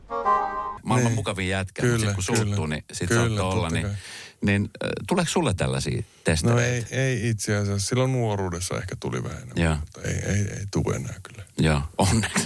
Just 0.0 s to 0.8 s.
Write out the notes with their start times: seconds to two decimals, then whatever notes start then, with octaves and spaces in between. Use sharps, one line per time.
0.09 A#3 C#4
0.24 G#3 G4
0.40 D#4
0.55 G#3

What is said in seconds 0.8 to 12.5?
Maailman niin. mukavin jätkä, kyllä, sitten kun suuttuu, niin sitten saattaa olla. Niin, niin äh, tuleeko sulle tällaisia testejä? No ei, ei itse asiassa. Silloin nuoruudessa ehkä tuli vähän enemmän, Joo. mutta ei, ei, ei tule enää kyllä. Joo, onneksi.